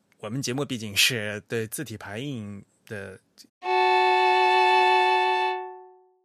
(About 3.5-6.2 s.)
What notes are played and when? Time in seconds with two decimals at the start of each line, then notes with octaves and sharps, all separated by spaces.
3.65 F#4 A5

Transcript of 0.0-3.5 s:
我们节目毕竟是对字体排印的